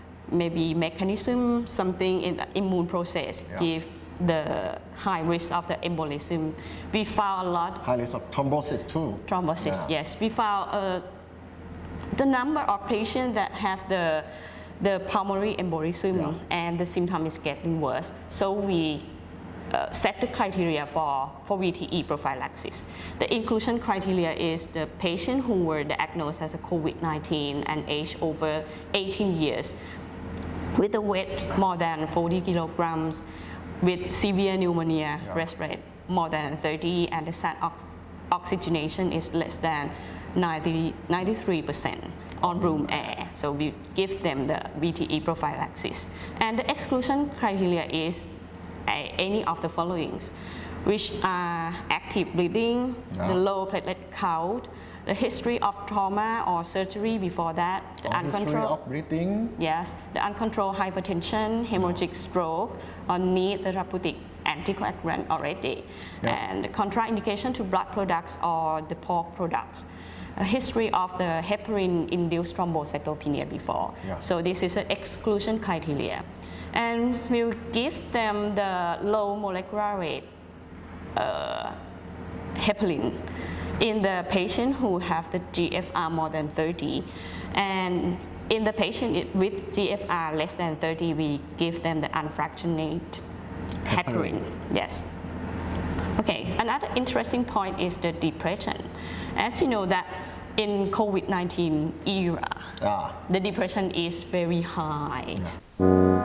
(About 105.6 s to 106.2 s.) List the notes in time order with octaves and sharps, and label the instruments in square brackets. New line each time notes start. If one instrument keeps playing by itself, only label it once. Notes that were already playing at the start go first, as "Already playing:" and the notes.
[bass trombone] F#2 [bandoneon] G#3 B3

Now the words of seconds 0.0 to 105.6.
maybe mechanism, something in the immune process Yeah. give the high risk of the embolism. We found a lot High risk of thrombosis too. thrombosis. Yeah. Yes, we found uh, the number of patients that have the the pulmonary embolism Yeah. and the symptom is getting worse. So we uh, set the criteria for, for VTE prophylaxis. The inclusion criteria is the patient who were diagnosed as a COVID-19 and age over 18 years with a weight more than 40 kilograms with severe pneumonia Yeah. rest rate more than 30 and the sat ox- oxygenation is less than 90, 93% on room air. So we give them the VTE prophylaxis. And the exclusion criteria is a- any of the followings, which are active bleeding, Yeah. the low platelet count, the history of trauma or surgery before that, the Or history uncontrolled of breathing. Yes, the uncontrolled hypertension, hemorrhagic stroke, or need therapeutic anticoagulant already, Yeah. and the contraindication to blood products or the pork products. A history of the heparin-induced thrombocytopenia before. Yeah. So this is an exclusion criteria, and we'll give them the low molecular weight uh, heparin in the patient who have the GFR more than 30 and in the patient with GFR less than 30 we give them the unfractionated heparin. Yes. Okay another interesting point is the depression. As you know that in COVID-19 era Ah, the depression is very high Yeah.